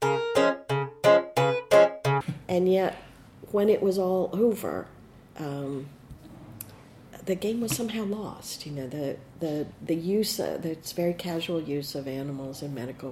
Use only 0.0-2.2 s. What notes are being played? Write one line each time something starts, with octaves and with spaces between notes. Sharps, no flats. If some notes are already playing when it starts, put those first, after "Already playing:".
C#3 A#4
F3 G#3 C#4
C#3
F3 G#3 C#4
C#3 B4
F3 G#3 C#4
C#3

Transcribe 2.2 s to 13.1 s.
and yet, when it was all over, um, the game was somehow lost. You know, the the the use, of, the very casual use of animals in medical